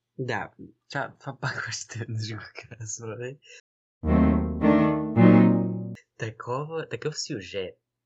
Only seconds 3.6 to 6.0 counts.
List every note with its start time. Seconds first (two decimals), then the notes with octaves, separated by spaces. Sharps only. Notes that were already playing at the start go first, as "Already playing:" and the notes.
4.06 D#2 D#3 F#3 A3 C4
4.62 D#3 A3 D4
5.16 A#2 F#3 C4 D#4